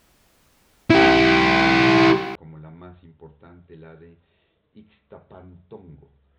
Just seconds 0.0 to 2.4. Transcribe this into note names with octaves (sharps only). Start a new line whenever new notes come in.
E4 G4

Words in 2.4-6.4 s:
como la más importante la de Ixtapantongo,